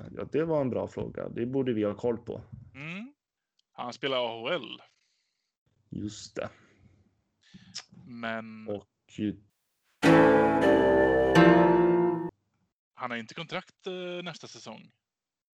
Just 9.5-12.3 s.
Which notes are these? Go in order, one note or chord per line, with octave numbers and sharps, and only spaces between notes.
D2 A2 E3 C#4
C2 D5
A#2 E3 F3